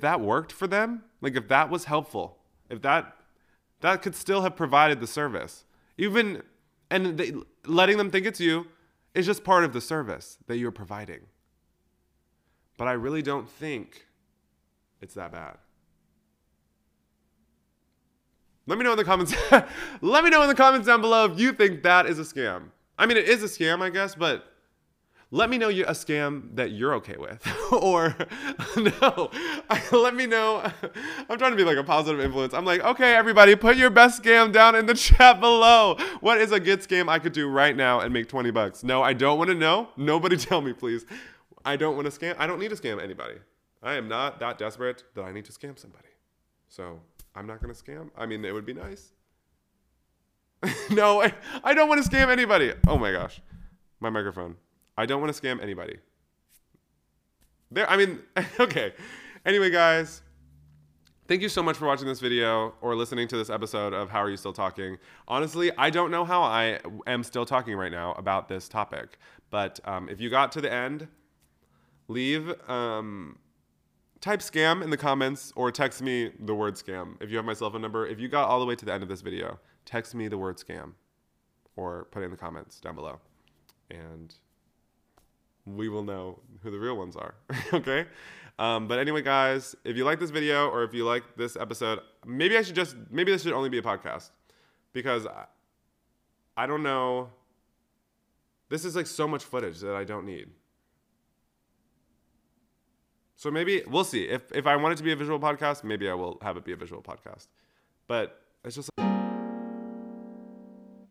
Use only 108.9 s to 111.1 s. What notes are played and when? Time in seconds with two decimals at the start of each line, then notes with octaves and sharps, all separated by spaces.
108.98 G3 A#3 C4 F4 G#4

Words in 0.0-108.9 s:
that worked for them, like if that was helpful, if that that could still have provided the service. Even and they, letting them think it's you is just part of the service that you're providing. But I really don't think it's that bad. Let me know in the comments. let me know in the comments down below if you think that is a scam. I mean, it is a scam, I guess, but let me know you a scam that you're okay with. or no, let me know. I'm trying to be like a positive influence. I'm like, okay, everybody, put your best scam down in the chat below. What is a good scam I could do right now and make 20 bucks? No, I don't want to know. Nobody tell me, please. I don't want to scam. I don't need to scam anybody. I am not that desperate that I need to scam somebody. So I'm not to scam. I mean, it would be nice. no, I, I don't want to scam anybody. Oh my gosh. My microphone. I don't want to scam anybody. There, I mean, okay. Anyway, guys, thank you so much for watching this video or listening to this episode of How Are You Still Talking? Honestly, I don't know how I am still talking right now about this topic, but um, if you got to the end, leave um, type scam in the comments or text me the word scam if you have my cell phone number. If you got all the way to the end of this video, text me the word scam or put it in the comments down below. And we will know who the real ones are. okay? Um, but anyway, guys, if you like this video or if you like this episode, maybe I should just, maybe this should only be a podcast because I, I don't know. This is like so much footage that I don't need. So maybe we'll see. If if I want it to be a visual podcast, maybe I will have it be a visual podcast. But it's just